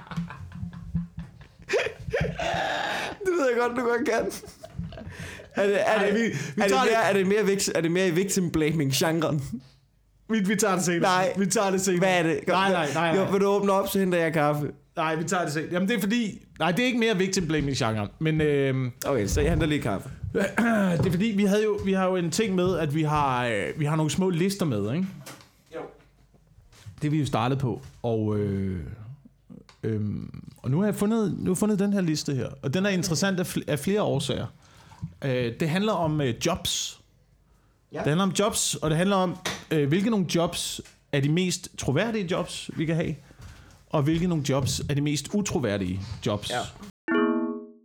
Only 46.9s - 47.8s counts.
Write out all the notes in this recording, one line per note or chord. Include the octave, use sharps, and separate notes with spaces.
A#3 B3 E4 G#4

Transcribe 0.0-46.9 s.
det ved jeg godt, du godt kan. Er det, er Ej, det, vi- vi er, det tager det- mere, er, det mere, vix- er det mere i victim blaming genren? Vi, vi tager det senere. Nej. Vi tager det senere. Hvad er det? Nej, nej, nej. Jo, nej. vil du åbne op, så henter jeg kaffe. Nej, vi tager det senere. Jamen det er fordi... Nej, det er ikke mere victim blaming genre. Men øh, Okay, så jeg henter lige kaffe. det er fordi, vi, havde jo, vi har jo en ting med, at vi har, øh, vi har nogle små lister med, ikke? Jo. Det er vi jo startet på. Og, øh, øh, og nu har jeg fundet, nu har jeg fundet den her liste her. Og den er interessant af, fl- af flere årsager. Øh, det handler om øh, jobs. Ja. Det handler om jobs, og det handler om, øh, hvilke nogle jobs er de mest troværdige jobs, vi kan have, og hvilke nogle jobs er de mest utroværdige jobs,